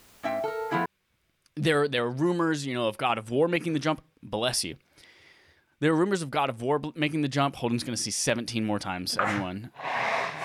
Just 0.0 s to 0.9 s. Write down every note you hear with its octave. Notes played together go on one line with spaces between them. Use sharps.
G#2 C4 E5 G5
A4 A#4
F3 A3 B3 E4 G#4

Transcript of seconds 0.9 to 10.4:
there, there are rumors, you know, of God of War making the jump. Bless you. There are rumors of God of War making the jump. Holden's going to see 17 more times. Everyone.